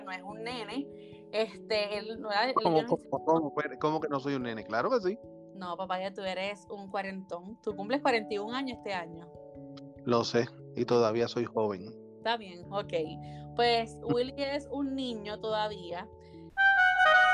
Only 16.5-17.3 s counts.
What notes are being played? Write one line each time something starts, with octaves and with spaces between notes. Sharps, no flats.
G5
F#5
F#5
D#5
F#5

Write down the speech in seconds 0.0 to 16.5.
No es un nene. Este, él, ¿verdad? Él ¿Cómo, cómo- cómo- cómo que no soy un nene? Claro que sí. No, papá, ya tú eres un cuarentón. Tú cumples 41 años este año. Lo sé. Y todavía soy joven. Está bien, ok. Pues Willy es un niño todavía.